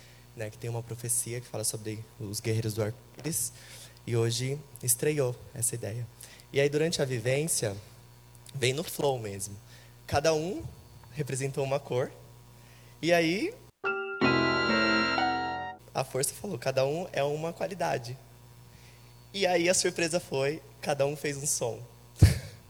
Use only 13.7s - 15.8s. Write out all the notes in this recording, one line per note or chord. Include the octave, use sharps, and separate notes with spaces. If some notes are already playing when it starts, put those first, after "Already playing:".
G4 F6 E7
F1 C2 G#3 E4 F#4 E5 F6 D#7
A3 A#4 C5 C#5 E6
F#5 A#5